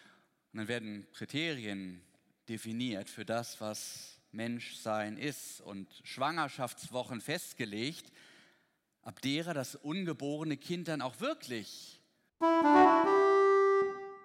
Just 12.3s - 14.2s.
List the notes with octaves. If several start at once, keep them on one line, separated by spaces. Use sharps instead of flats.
E4
D4
F#4
E4
G4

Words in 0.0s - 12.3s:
Und dann werden Kriterien definiert für das, was Menschsein ist und Schwangerschaftswochen festgelegt, ab derer das ungeborene Kind dann auch wirklich